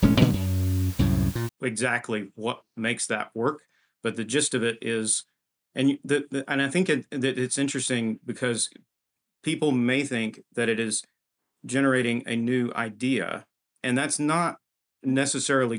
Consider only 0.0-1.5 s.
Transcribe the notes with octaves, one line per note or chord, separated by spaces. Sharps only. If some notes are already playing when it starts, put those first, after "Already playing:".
E1 A2 G#3 C#4
A#2 D3 F#3 A3
F#2
C2 F#2 A2
A#2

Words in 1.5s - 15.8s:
exactly what makes that work. But the gist of it is and the, the and i think it, that it's interesting because people may think that it is generating a new idea, and that's not necessarily